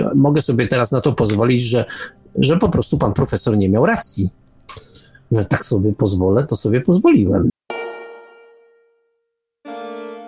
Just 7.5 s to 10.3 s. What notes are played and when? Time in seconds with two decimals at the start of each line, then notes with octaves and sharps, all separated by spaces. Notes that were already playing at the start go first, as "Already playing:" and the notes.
7.70 A#4
9.66 A3 A#3 D4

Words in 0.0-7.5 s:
mogę sobie teraz na to pozwolić, że, że po prostu pan profesor nie miał racji. Tak sobie pozwolę, to sobie pozwoliłem.